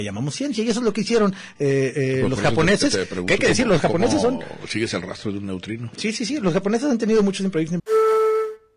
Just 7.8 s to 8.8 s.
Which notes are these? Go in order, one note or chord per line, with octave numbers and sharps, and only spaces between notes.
A4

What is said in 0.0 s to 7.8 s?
llamamos ciencia. Y eso es lo que hicieron eh, eh, los japoneses. pregunto ¿Qué hay que decir? Los japoneses son Sigues el rastro de un neutrino. Sí, sí, sí. Los japoneses han tenido muchos proyectos